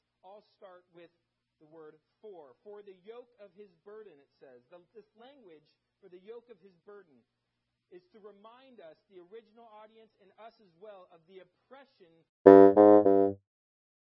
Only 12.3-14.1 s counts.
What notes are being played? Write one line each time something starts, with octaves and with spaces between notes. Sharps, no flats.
G2
G#2
G2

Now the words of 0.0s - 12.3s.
all start with the word for. For the yoke of his burden, it says. The, this language, for the yoke of his burden, is to remind us, the original audience and us as well, of the oppression